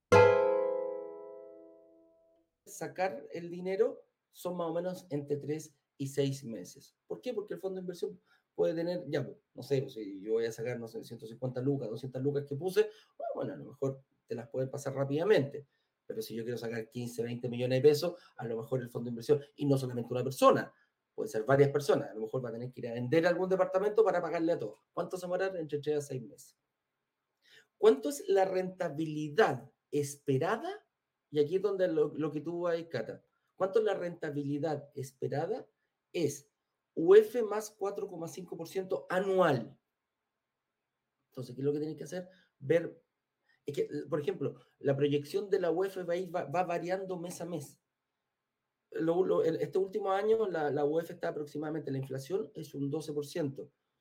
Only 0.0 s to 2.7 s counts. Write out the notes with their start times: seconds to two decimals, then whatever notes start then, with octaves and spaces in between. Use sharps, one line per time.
0.12 E4 G#4 B4 C5 A5